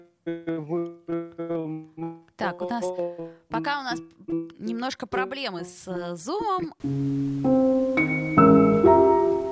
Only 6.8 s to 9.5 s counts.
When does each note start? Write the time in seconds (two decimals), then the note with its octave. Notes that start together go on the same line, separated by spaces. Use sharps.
6.84 C#3
7.44 C4
7.97 D#3 C#7
8.37 A1 G#3 C#4 A#4 E6
8.83 F4 G4 E5 A#5